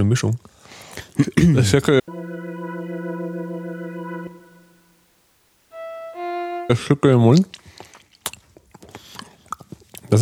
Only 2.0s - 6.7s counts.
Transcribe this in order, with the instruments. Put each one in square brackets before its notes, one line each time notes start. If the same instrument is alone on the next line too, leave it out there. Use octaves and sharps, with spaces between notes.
[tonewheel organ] F3 E4 B4
[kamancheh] E5
F4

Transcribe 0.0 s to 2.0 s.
eine Mischung. Das Schöckel,